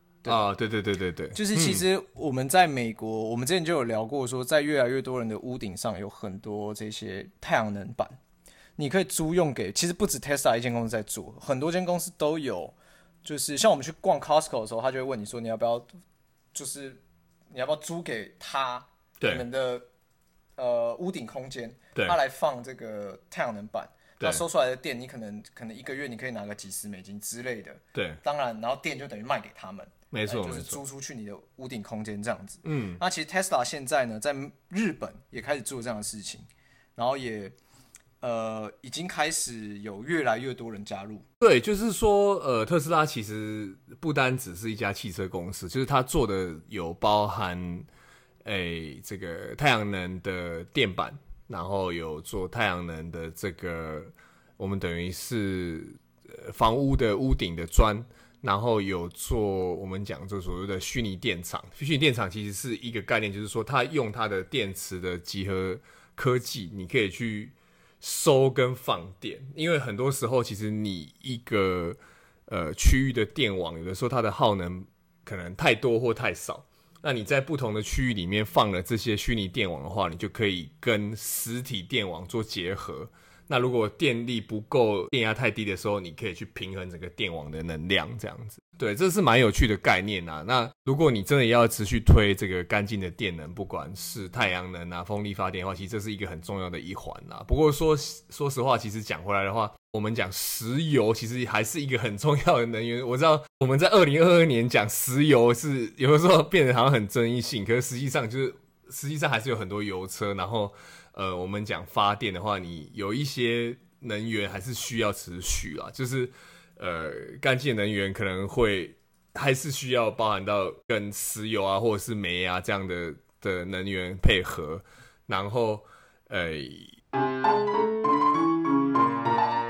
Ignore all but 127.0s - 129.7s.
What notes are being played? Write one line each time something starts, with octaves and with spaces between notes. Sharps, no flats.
C3 G#5
G#3 A5
B5
A3 A#5
D3 C6
B5
C6
E3 C#6
C#3 C#6
A#2 C6
A#2 A#5
A5
A#5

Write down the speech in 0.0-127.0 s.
啊，对对对对对，就是其实我们在美国，嗯、我们之前就有聊过，说在越来越多人的屋顶上有很多这些太阳能板，你可以租用给。其实不止 Tesla 一间公司在做，很多间公司都有。就是像我们去逛 Costco 的时候，他就会问你说，你要不要 就是你要不要租给他对。你们的呃屋顶空间，对。他来放这个太阳能板，对。那收出来的电你可能可能一个月你可以拿个几十美金之类的，对，当然，然后电就等于卖给他们，没错，就是租出去你的屋顶空间这样子。嗯，那其实 Tesla 现在呢，在 日本也开始做这样的事情，然后也呃已经开始有越来越多人加入。对，就是说，呃，特斯拉其实不单只是一家汽车公司，就是它做的有包含，诶、欸，这个太阳能的电板，然后有做太阳能的这个，我们等于是房屋的屋顶的砖，然后有做我们讲做所谓的虚拟电厂。虚拟电厂其实是一个概念，就是说它用它的电池的集合科技，你可以去。收跟放电，因为很多时候其实你一个呃区域的电网，有的时候它的耗能可能太多或太少，那你在不同的区域里面放了这些虚拟电网的话，你就可以跟实体电网做结合。那如果电力不够，电压太低的时候，你可以去平衡整个电网的能量，这样子。对，这是蛮有趣的概念呐。那如果你真的要持续推这个干净的电能，不管是太阳能啊、风力发电的话，其实这是一个很重要的一环呐。不过说说实话，其实讲回来的话，我们讲石油其实还是一个很重要的能源。我知道我们在二零二二年讲石油是有的时候变得好像很争议性，可是实际上就是实际上还是有很多油车，然后。呃，我们讲发电的话，你有一些能源还是需要持续啊，就是呃，干净能源可能会还是需要包含到跟石油啊或者是煤啊这样的的能源配合，然后呃，